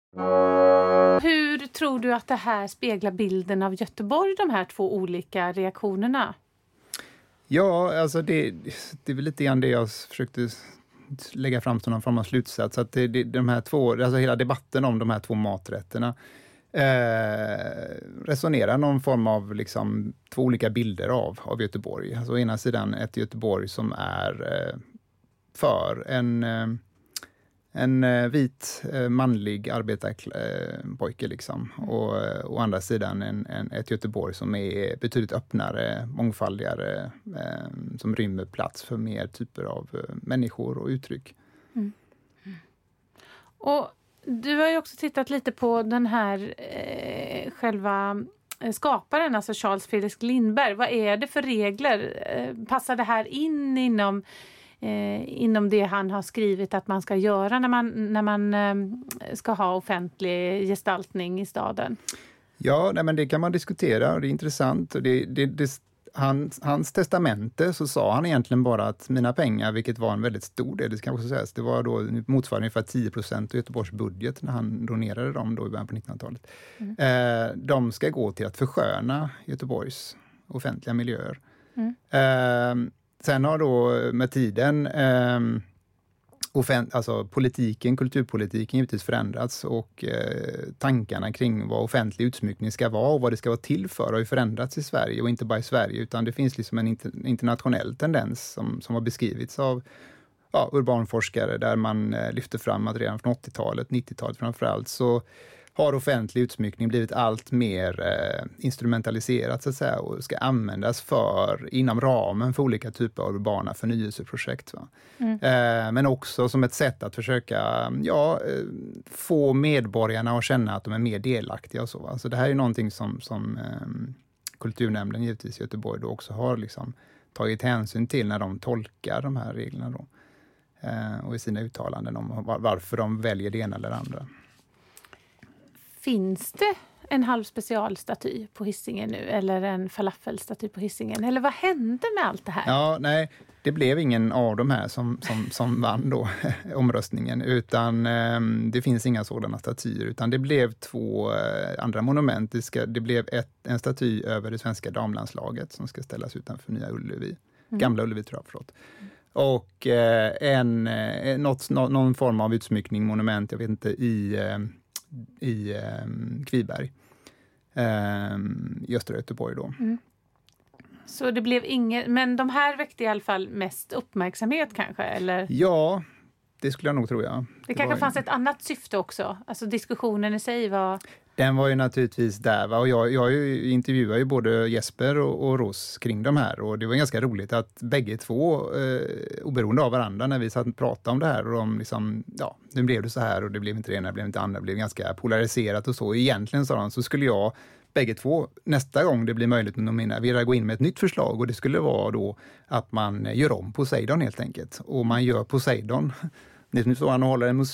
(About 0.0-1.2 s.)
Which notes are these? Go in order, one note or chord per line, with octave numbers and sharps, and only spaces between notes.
F#2 F#3 C#4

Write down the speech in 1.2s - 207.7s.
hur tror du att det här speglar bilden av Göteborg, de här två olika reaktionerna? Ja, alltså det, det är väl lite grann det jag försökte lägga fram som någon form av slutsats. Att det, det, de här två, alltså hela debatten om de här två maträtterna eh, resonerar någon form av liksom, två olika bilder av, av Göteborg. Alltså, å ena sidan ett Göteborg som är eh, för en eh, en eh, vit eh, manlig arbetarpojke. Liksom. Mm. Och eh, å andra sidan en, en, ett Göteborg som är betydligt öppnare, mångfaldigare, eh, som rymmer plats för mer typer av människor och uttryck. Mm. Och du har ju också tittat lite på den här eh, själva skaparen, alltså Charles Felix Lindberg. Vad är det för regler? Passar det här in inom eh, inom det han har skrivit att man ska göra när man, när man eh, ska ha offentlig gestaltning i staden? Ja, nej, men det kan man diskutera och det är intressant. Och det, det, det hans, hans testamente så sa han egentligen bara att mina pengar, vilket var en väldigt stor del, det ska också sägas, det var då motsvarande ungefär 10 procent av Göteborgs budget när han donerade dem då i början på 1900-talet. Mm. Eh, de ska gå till att försköna Göteborgs offentliga miljöer. Mm. Eh, sen har då eh, med tiden eh, offent, alltså politiken, kulturpolitiken givetvis förändrats och eh, tankarna kring vad offentlig utsmyckning ska vara och vad det ska vara till för har ju förändrats i Sverige och inte bara i Sverige utan det finns liksom en inter, internationell tendens som, som har beskrivits av ja, urbanforskare där man eh, lyfter fram att redan från 80-talet, 90-talet framförallt, så har offentlig utsmyckning blivit allt mer eh, instrumentaliserat så att säga och ska användas för, inom ramen för olika typer av urbana förnyelseprojekt. Mm. Eh, men också som ett sätt att försöka ja, eh, få medborgarna att känna att de är mer delaktiga. Och så, va? så det här är någonting som, som eh, Kulturnämnden givetvis i Göteborg då också har liksom tagit hänsyn till när de tolkar de här reglerna. Då. Eh, och i sina uttalanden om varför de väljer det ena eller det andra. Finns det en halv specialstaty på hissingen nu eller en falafelstaty på hissingen? Eller vad hände med allt det här? Ja, nej, det blev ingen av de här som, som, som vann då omröstningen, utan eh, det finns inga sådana statyer, utan det blev två eh, andra monument. Det, ska, det blev ett, en staty över det svenska damlandslaget som ska ställas utanför Nya Ullevi, mm. Gamla Ullevi tror jag, förlåt. Och eh, en, eh, något, någon form av utsmyckning, monument, jag vet inte, i ehm, i eh, Kviberg eh, i östra Göteborg. Då. Mm. Så det blev inget, men de här väckte i alla fall mest uppmärksamhet kanske? Eller? Ja, det skulle jag nog tro, ja. Det, det kanske fanns ett annat syfte också? Alltså diskussionen i sig var... Den var ju naturligtvis där. Va? Och jag, jag intervjuar ju både Jesper och, och Ros kring de här och det var ganska roligt att bägge två, eh, oberoende av varandra, när vi satt och pratade om det här och de liksom, ja, nu blev det så här och det blev inte det ena, det blev inte det andra, det blev ganska polariserat och så. Egentligen sa de, så skulle jag bägge två, nästa gång det blir möjligt att nominera, vilja gå in med ett nytt förslag och det skulle vara då att man gör om Poseidon helt enkelt. Och man gör Poseidon nu står han och håller en,